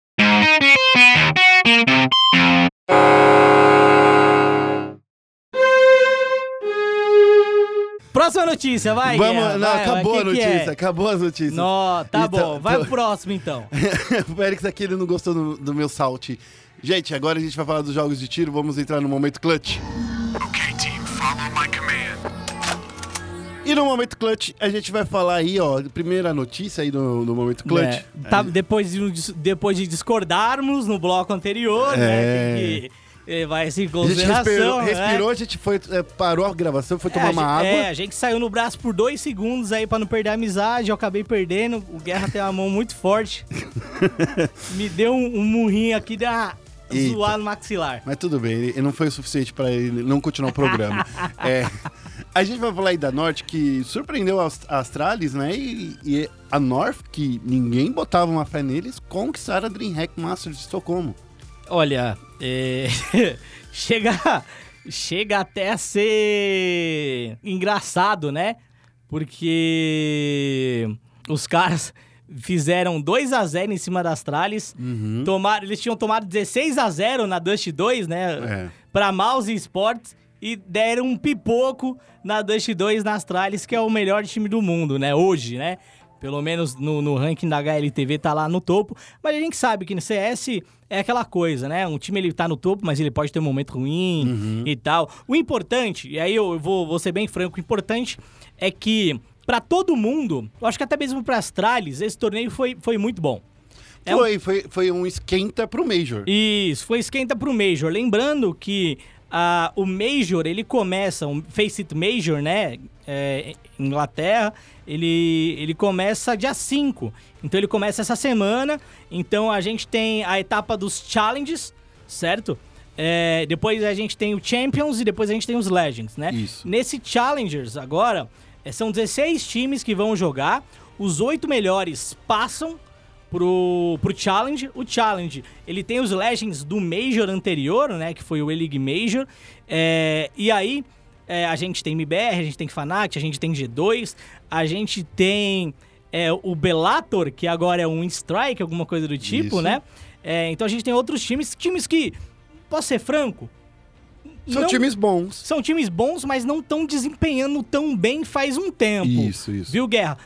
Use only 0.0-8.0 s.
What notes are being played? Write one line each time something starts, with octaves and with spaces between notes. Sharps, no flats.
G#2
D#4
C#4
C5
B3
D#2
F#4
A#3
C3
C6
F2
G#2 C#3 F#3
C5
G#4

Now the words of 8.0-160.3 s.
Próxima notícia, vai. Vamos, Guerra, não, vai, acabou vai, a que que notícia, é? acabou as notícias. Nó, tá Então, bom. Vai então- pro próximo então. o Félix aqui ele não gostou do, do meu salt. Gente, agora a gente vai falar dos jogos de tiro, vamos entrar no momento clutch. Okay, team, follow my command. E no momento clutch, a gente vai falar aí, ó, primeira notícia aí no, no momento clutch. É, tá, depois, de, depois de discordarmos no bloco anterior, É. né? Tem que levar essa em A gente consideração. respirou, né? respirou, a gente foi, é, parou a gravação, foi tomar É, a uma gente- água. É, a gente saiu no braço por dois segundos aí pra não perder a amizade. Eu acabei perdendo. O Guerra tem uma mão muito forte. Me deu um, um murrinho aqui, uma Eita. zoada no maxilar. Mas tudo bem, ele, não foi o suficiente pra ele não continuar o programa. É, a gente vai falar aí da Norte, que surpreendeu a a Astralis, né? E, e a North, que ninguém botava uma fé neles, conquistaram a DreamHack Masters de Estocolmo. Olha, é, chega, chega até a ser engraçado, né? Porque os caras fizeram 2 a 0 em cima das tralhas. Uhum. Tomaram, eles tinham tomado 16 a 0 na Dust 2, né? É. Pra Mouse Sports. E deram um pipoco na Dust 2 nas tralhas, que é o melhor time do mundo, né? Hoje, né? Pelo menos no, no ranking da HLTV tá lá no topo. Mas a gente sabe que no CS é aquela coisa, né? Um time ele tá no topo, mas ele pode ter um momento ruim e tal. O importante, e aí eu vou, vou ser bem franco, o importante é que pra todo mundo, eu acho que até mesmo para Astralis, esse torneio foi, foi muito bom. É um- Foi, foi, foi um esquenta pro Major. Isso, foi esquenta pro Major. Lembrando que ah, o Major, ele começa, o Face It Major, né? É, Inglaterra, ele, ele começa dia 5. Então ele começa essa semana. Então a gente tem a etapa dos Challenges, certo? É, depois a gente tem o Champions e depois a gente tem os Legends, né? Isso. Nesse Challengers agora, é, são 16 times que vão jogar. Os oito melhores passam pro, pro Challenge. O Challenge, ele tem os Legends do Major anterior, né? Que foi o E-League Major. É, e aí, é, a gente tem MBR, a gente tem Fnatic, a gente tem G2, a gente tem é, o Bellator, que agora é um Strike, alguma coisa do tipo, Isso. né? É, então a gente tem outros times, times que, posso ser franco, São não- times bons. são times bons, mas não estão desempenhando tão bem faz um tempo. Isso, isso. Viu, Guerra?